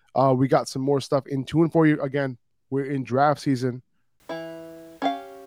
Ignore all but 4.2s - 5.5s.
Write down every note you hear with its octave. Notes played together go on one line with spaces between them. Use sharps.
E3 E4
C#4 G4 F5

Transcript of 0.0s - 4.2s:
Uh, we got some more stuff in tune for you. Again, we're in draft season.